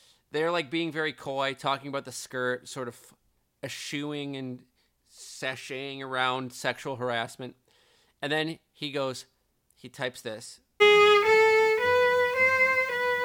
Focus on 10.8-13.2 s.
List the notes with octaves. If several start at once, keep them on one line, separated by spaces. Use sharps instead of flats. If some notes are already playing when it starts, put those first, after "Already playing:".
Already playing: G#4
A4
B4
C5
B4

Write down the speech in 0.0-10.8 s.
They're like being very coy, talking about the skirt, sort of eschewing and sashaying around sexual harassment. And then he goes, he types this